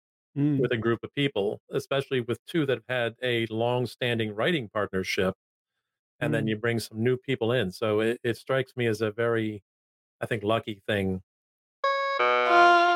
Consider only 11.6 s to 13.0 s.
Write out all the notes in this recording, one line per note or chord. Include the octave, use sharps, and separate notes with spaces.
C#5
B2
F4